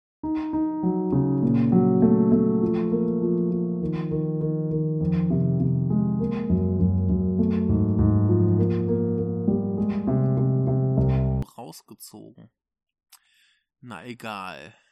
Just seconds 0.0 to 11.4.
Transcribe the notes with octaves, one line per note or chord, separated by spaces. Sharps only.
D#4
D#4
F#3
C#3
A#2
F#3
A3
A3
F3
A#3
F3
F3
D#3
D#3
D#3
D#3
F2
C3
C3
G#3
A#3
F#2
F#2
F#2
A3
G#2
G#2
F3
A#3
A#3
A#3
G3
G#3
C3
C3
C3
C2